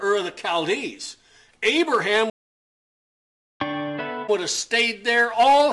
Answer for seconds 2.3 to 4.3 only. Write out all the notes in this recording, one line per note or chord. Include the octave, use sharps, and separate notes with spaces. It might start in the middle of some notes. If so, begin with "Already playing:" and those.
D3 D4 D5 G5 C#6
B3 A4 B4 E5 B5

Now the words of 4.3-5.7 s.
would have stayed there all